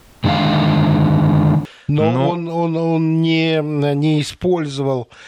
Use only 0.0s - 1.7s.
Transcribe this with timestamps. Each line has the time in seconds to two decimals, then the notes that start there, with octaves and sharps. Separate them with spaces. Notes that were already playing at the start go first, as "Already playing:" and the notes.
0.24 G2 D3 D#3 G#3 F5